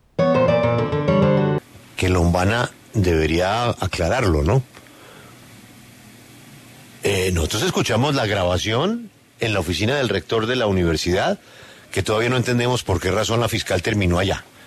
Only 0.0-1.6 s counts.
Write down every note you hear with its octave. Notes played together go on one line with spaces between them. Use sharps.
B3 C#5
A#2 C5
A#2 D5
A#2
D3
D3
G3 C#5
D3 C5
F#4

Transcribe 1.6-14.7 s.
Que Lombana debería aclararlo, ¿no? Eh, nosotros escuchamos la grabación en la oficina del rector de la universidad, que todavía no entendemos por qué razón la fiscal terminó allá,